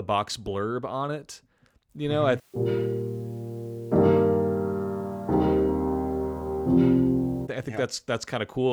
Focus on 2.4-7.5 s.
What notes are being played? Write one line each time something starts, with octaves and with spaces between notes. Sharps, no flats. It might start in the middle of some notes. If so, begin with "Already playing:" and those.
A#2 G3 A#3 G4
G2 D#3 A#3 G4
D#2 D#3 G3 C4
C2 C3 F3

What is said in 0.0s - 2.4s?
the box blurb on it. You know, I, mm-hmm.